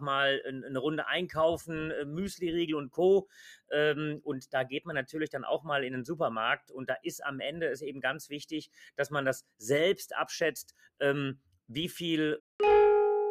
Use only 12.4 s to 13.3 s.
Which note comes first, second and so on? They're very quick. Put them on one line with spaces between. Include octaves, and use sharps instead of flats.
G#4 G#5 A#4 G5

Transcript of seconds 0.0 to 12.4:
mal eine Runde einkaufen, äh, Müsli-Riegel und Co. Ähm, und da geht man natürlich dann auch mal in den Supermarkt und da ist am Ende ist eben ganz wichtig, dass man das selbst abschätzt. Ähm, wie viel